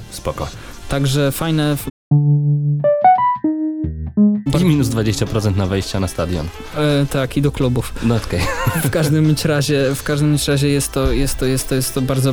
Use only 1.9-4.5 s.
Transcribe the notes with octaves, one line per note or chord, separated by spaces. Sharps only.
D3
D5
F#5
B5
D#4
D#2
G#3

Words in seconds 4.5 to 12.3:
I minus 20% na wejścia na stadion. E, tak, i do klubów. No okej. W każdym razie, w każdym razie jest to, jest to, jest to, jest to bardzo,